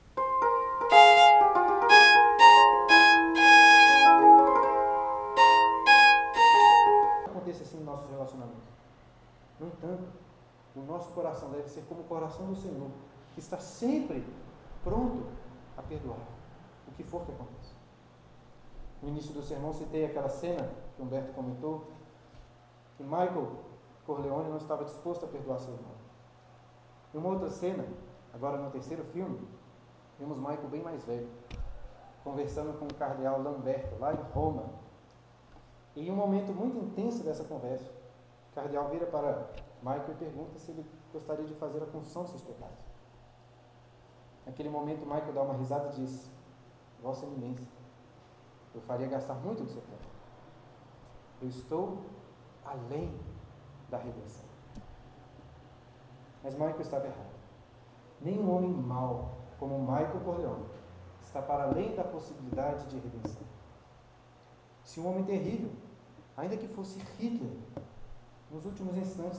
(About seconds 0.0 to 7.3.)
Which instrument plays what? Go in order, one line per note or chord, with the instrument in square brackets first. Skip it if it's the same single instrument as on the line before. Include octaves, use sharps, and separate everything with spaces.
[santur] C5
A#4
A#4
[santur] G#4 [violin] F5
[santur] G4
F4
G4
A#4
[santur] G#4 [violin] G#5
[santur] A#4
[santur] C5 [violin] A#5
[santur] C#5
C5
[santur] E4 [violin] G#5
[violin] G#5
[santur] C#4
E4
G#4 A#4
C#5
C5
A#4
C5
[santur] C5 [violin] A#5
[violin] G#5
[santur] A#4 [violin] A#5
[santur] G#4
A#4
G#4
A#4